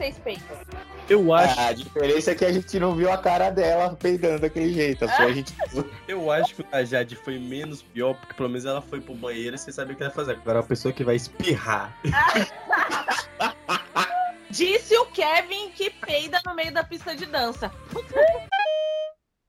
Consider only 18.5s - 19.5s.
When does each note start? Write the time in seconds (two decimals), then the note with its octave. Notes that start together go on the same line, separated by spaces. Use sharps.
18.53 G5
18.59 G#5
18.65 D#5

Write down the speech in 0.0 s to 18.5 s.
vocês peitam? Eu acho, A diferença é que a gente não viu a cara dela peidando daquele jeito. Só a gente. eu acho que a Jade foi menos pior, porque pelo menos ela foi pro banheiro e você sabe o que ela vai fazer. Agora é a pessoa que vai espirrar. Disse o Kevin que peida no meio da pista de dança.